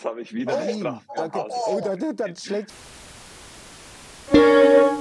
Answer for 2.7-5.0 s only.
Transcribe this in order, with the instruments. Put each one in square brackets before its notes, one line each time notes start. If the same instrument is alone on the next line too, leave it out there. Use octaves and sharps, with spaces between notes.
[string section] C#4 [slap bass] D4 [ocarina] A#4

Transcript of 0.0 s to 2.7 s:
habe ich wieder eine Strafe. Oh, dann, dann, schlägt